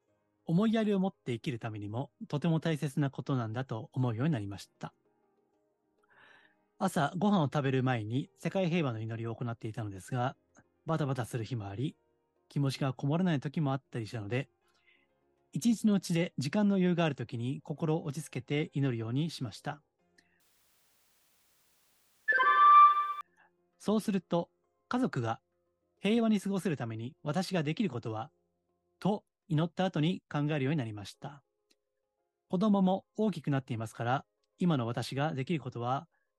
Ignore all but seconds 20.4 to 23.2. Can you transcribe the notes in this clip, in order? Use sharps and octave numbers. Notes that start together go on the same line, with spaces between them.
A6
G6
C6
D6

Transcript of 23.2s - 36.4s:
そうすると、家族が平和に過ごせるために私ができることは、と祈った後に考えるようになりました。子供も大きくなっていますから、今の私ができることは、